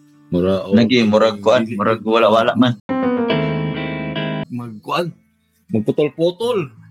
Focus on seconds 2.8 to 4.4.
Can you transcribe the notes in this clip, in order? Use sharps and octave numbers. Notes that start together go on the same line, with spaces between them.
C4
B3
A#3
D#2 D#3 G#3 A3 C4 E4
D#2 D#3 G#3 C4 E4
D#2 D#3 G#3 C4 E4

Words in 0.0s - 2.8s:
Mura og- Lagi murag kuan, murag wala-wala man.